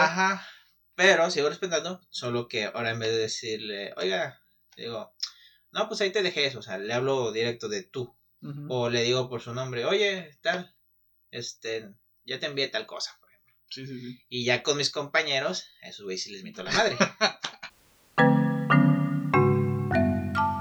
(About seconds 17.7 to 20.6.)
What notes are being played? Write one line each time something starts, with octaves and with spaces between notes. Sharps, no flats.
D3 F3 A3 C4 B4 G#6
D3 D#3 F#3 B3 C#4
G#2 C#3 G#3 D4 F#4
F#2 G3 B3 E5
A5 D6 F6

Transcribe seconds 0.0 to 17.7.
Ajá. Pero sigo respetando, solo que ahora en vez de decirle, oiga, digo, no, pues ahí te dejé eso, o sea, le hablo directo de tú. O le digo por su nombre, oye, tal, este, ya te envié tal cosa, por ejemplo. Sí, sí, sí. Y ya con mis compañeros, a esos güey sí les miento la madre.